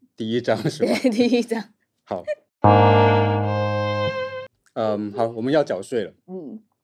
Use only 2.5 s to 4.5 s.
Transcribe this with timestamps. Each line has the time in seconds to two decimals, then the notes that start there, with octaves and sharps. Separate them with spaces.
2.64 G#2 A#3 D4
3.46 C5